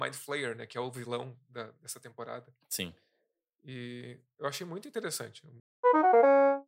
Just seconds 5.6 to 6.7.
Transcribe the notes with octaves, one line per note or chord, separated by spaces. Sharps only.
B4
D#4
F#4
A#3
C#4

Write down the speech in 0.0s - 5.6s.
Mind Flayer, né? Que é o vilão da, dessa temporada. Sim. E eu achei muito interessante,